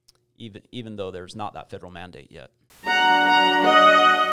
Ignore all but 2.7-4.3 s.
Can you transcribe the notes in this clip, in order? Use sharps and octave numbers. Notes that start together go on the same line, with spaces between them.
F#3 D4 F#5 A#5
F#5 A#5
D#5 F#5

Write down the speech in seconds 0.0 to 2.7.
even even though there's not that federal mandate yet.